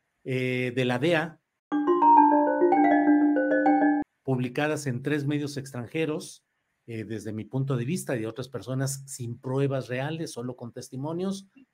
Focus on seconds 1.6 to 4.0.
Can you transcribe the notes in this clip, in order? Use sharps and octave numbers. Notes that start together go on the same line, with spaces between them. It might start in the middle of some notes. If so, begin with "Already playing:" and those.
D4 D6
F4 C6
D4 A#5
D4 A5
D4 D5
C5
F4
G5
D4
F5
D4 D#5
D4
D4
C5
C5 D#5
D4 G5
D4 D#5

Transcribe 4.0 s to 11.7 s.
publicadas en tres medios extranjeros? eh, desde mi punto de vista y de otras personas sin pruebas reales, solo con testimonios